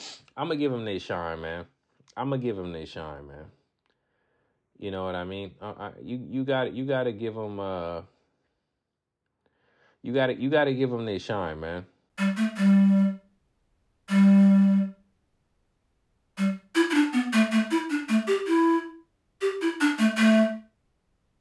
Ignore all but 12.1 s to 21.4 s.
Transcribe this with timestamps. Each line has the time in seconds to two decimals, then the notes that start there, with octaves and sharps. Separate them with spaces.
12.18 G3
12.37 A3
12.57 G3
14.09 G3
16.38 G3
16.75 E4
16.90 E4
16.94 D4
17.13 B3
17.33 A3
17.52 A3
17.71 E4
17.90 D4
18.09 A3
18.27 G4
18.47 E4
19.41 G4
19.62 E4
19.81 D4
19.98 A3
20.18 A3